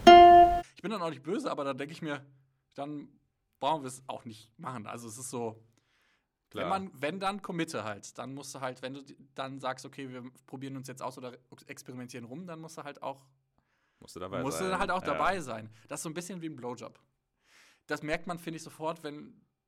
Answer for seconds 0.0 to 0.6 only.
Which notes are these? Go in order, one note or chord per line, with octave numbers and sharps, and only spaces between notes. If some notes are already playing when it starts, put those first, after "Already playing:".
F4